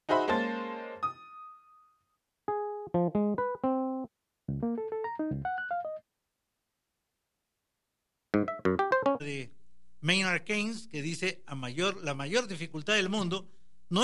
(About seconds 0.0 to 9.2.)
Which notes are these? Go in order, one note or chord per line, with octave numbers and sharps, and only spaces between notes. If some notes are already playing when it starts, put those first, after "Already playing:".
D#4 F#4 G#4 C5 E5 B5
G#3 A#3 C#4 C5 A5 A6
D#6
G#4
F3
G#3
B4
C4
C#2
A#3
A4
A4
A#5
D#4
C#2
F#5
F#6
F5
D#5
G#2
E5
F#2
G4
C5
C#4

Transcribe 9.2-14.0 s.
de Maynard Keynes, que dice, a mayor, la mayor dificultad del mundo no